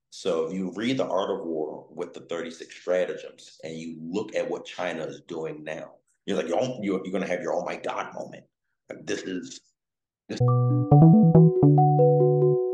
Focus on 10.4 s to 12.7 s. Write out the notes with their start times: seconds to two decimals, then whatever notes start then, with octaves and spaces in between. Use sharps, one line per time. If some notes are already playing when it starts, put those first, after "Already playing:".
Already playing: B2 B4 F#5
10.48 D6
10.70 D4
10.91 D3 F#5
11.02 E3
11.13 A3 B4
11.23 E3
11.35 E3 F#4
11.56 F#4
11.63 D3
11.78 F#5
11.99 B4
12.20 F#4
12.42 F#4